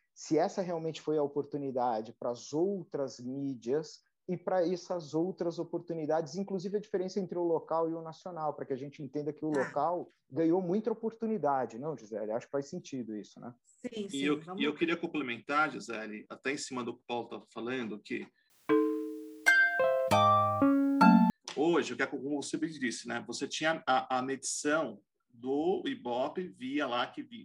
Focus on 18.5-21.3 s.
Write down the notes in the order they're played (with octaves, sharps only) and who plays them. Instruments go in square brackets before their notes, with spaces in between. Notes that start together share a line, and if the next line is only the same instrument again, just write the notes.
[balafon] D#4 A4
[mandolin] F5 G6
[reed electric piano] C5 E5
[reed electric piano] G#2 D#5 G5 [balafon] F5 A5 [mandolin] D6
[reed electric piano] C#4
[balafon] F#3 A3 A#3 [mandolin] A5